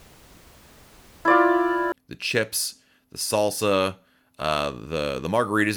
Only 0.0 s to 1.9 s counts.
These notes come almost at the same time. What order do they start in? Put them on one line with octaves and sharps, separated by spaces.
E4 D5 F4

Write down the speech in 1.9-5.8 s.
the chips, the salsa, uh, the the margaritas.